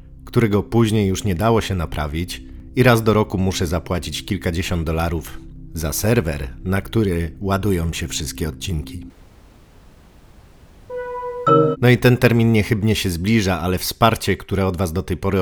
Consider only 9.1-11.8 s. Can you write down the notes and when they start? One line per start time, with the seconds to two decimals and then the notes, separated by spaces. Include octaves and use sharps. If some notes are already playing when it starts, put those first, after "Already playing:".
10.90 B4
11.47 C3 D#3 A#4 C#5 E6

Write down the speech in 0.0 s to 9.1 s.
którego później już nie dało się naprawić i raz do roku muszę zapłacić kilkadziesiąt dolarów za serwer, na który ładują się wszystkie odcinki.